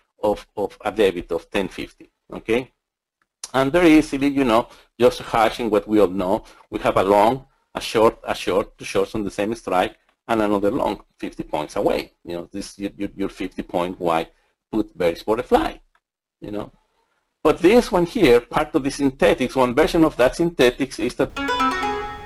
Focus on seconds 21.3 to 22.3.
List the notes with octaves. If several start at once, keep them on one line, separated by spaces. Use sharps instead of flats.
C#4
B4
C4
F#4
G#4